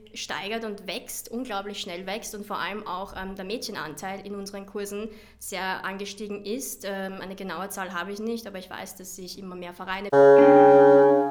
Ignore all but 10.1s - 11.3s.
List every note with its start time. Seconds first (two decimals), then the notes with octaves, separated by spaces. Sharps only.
10.13 C#3
10.38 D4 G5